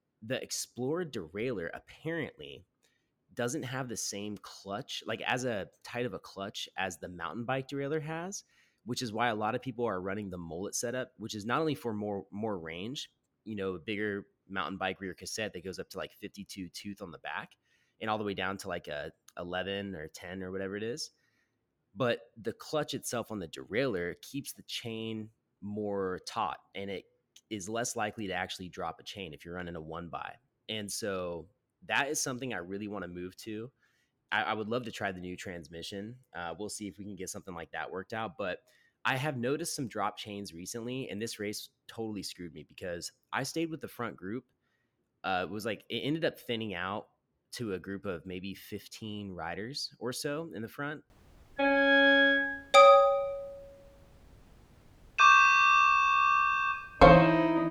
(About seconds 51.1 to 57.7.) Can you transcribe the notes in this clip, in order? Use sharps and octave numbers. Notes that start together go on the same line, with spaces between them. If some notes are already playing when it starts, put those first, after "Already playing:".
C#4 G#6
C#5 G5 D#6
C#6 D6 G6 D#7 E7
E3 D#4 E4 C5 C#5 F5 A5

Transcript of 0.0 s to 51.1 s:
the XPLR derailleur apparently doesn't have the same clutch, like as a tight of a clutch as the mountain bike derailleur has which is why a lot of people are running the mullet setup, which is not only for more more range, you know, a bigger mountain bike rear cassette that goes up to like 52 tooth on the back and all the way down to like a 11 or 10 or whatever it is. But the clutch itself on the derailleur keeps the chain more taut and it is less likely to actually drop a chain if you're running a one by. And so that is something I really want to move to. I, I would love to try the new transmission. Uh, we'll see if we can get something like that worked out. But I have noticed some drop chains recently, and this race totally screwed me because I stayed with the front group. Uh, it was like it ended up thinning out to a group of maybe 15 riders or so in the front.